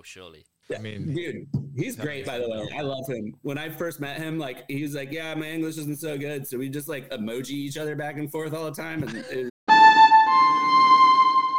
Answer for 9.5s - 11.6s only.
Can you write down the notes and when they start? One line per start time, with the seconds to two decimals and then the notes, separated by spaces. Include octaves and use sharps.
9.69 A5
10.29 C6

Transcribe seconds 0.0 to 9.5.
Surely. I mean, dude, he's great by the way. I love him. When I first met him, like he was like, "Yeah, my English isn't so good," so we just like emoji each other back and forth all the time, and it